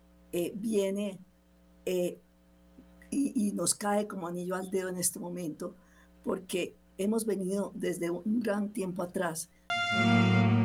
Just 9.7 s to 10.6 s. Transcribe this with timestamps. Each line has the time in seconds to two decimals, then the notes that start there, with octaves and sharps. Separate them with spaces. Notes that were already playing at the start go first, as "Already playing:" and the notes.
Already playing: F5
9.92 A2 F#3 A#3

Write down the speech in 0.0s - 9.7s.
eh, viene eh, y, nos cae como anillo al dedo en este momento, porque hemos venido desde un gran tiempo atrás